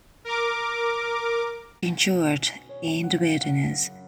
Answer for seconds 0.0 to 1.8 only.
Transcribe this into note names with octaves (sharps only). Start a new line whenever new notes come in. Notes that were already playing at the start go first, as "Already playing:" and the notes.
A#4 D6